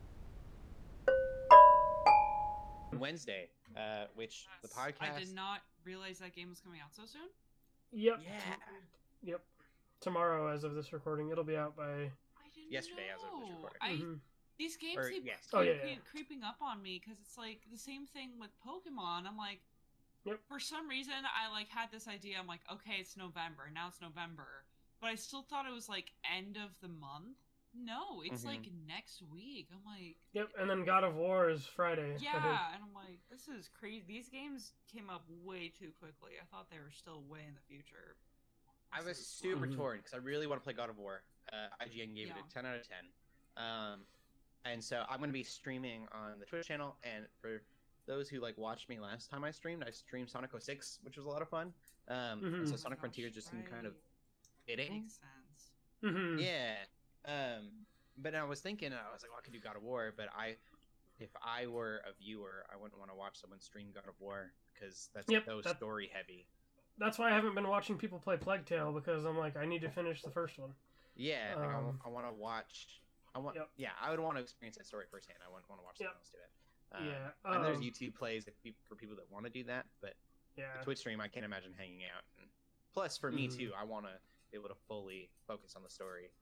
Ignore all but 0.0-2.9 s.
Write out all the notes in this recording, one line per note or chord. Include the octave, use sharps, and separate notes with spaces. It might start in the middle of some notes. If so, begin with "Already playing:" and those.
C5
D5 D#5 B5
G#5 A5